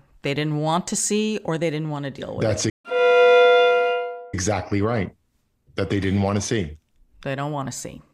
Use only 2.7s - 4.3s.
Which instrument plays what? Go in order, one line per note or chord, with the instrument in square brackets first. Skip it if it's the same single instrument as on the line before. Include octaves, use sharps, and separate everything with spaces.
[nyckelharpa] B4 F5